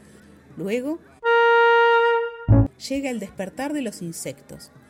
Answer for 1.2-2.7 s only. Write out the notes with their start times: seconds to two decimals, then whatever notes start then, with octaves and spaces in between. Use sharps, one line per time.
1.25 A#4
2.48 G#1 A2 C#4